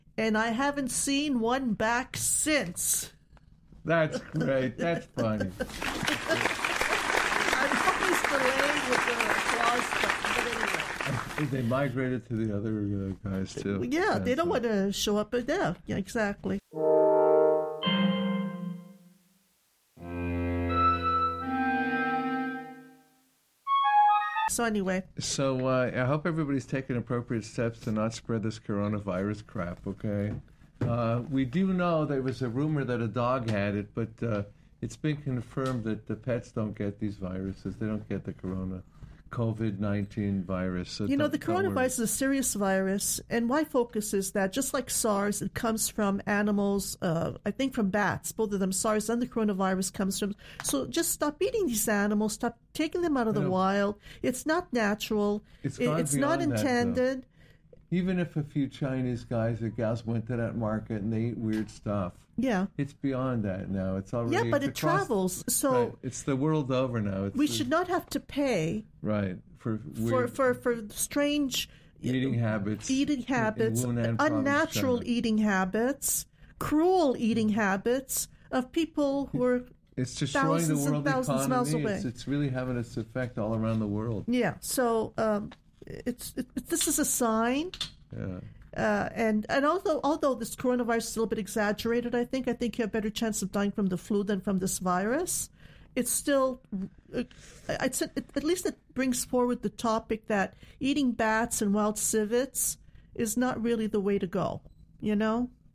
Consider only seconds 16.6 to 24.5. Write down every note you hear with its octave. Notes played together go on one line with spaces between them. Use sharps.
D#3 G4 A4 A#4
F3 G3 A#4 C5 C6
F2
B4 E6
D#3 B3 C4 G5
C#6
G#5
D#6
A#6
A5